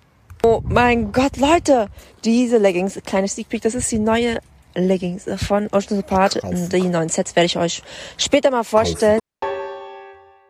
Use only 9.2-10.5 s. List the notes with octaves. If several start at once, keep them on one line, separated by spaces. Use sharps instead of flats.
G4 C#5 A5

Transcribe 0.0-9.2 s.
Oh mein Gott, Leute! Diese Leggings, kleine Sneak Peek, das ist die neue Leggings von Ocean Support. Die neuen Sets werde ich euch später mal vorstellen.